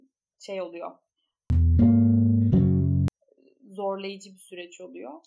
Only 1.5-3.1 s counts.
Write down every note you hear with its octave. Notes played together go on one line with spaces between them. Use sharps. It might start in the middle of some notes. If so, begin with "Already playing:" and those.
Already playing: E2 B2
G#2 A#3
F#2 C#3 F#3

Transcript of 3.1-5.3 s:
Zorlayıcı bir süreç oluyor.